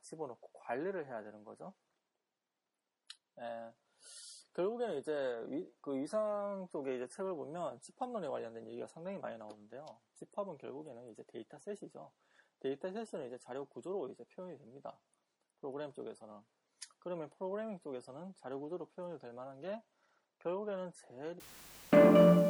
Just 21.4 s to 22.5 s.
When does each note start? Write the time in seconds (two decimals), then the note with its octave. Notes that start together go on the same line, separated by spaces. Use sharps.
21.93 G2 F3 A3 D4 D5
22.15 D5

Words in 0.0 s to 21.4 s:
집어넣고 관리를 해야 되는 거죠. 예. 결국에는 이제 위, 그 위상 쪽에 이제 책을 보면 집합론에 관련된 얘기가 상당히 많이 나오는데요. 집합은 결국에는 이제 dataset이죠. dataset은 이제 자료 구조로 이제 표현이 됩니다. 프로그램 쪽에서는. 그러면 프로그래밍 쪽에서는 자료 구조로 표현이 될 만한 게 결국에는 제일